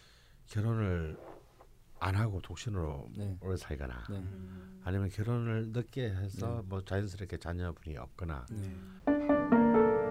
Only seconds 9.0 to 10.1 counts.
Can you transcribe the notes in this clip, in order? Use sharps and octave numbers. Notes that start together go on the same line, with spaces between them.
D4 D5
D4 D5
A#3 A#4
A4